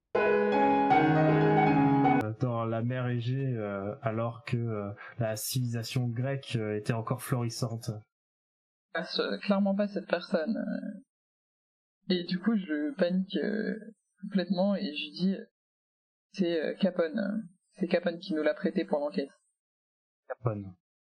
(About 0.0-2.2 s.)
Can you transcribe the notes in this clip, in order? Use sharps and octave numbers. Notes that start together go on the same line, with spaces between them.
G#3 B4
C#4 G#5
D#3 F#5
D#5
G#3
G#5
F#5
C#3 G#5
B3 F#5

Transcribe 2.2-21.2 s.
dans la mer Égée alors que la civilisation grecque était encore florissante? Ah, clairement pas cette personne. Et du coup, je panique complètement et je dis c'est Capone. C'est Capone qui nous l'a prêté pour l'enquête. Capone.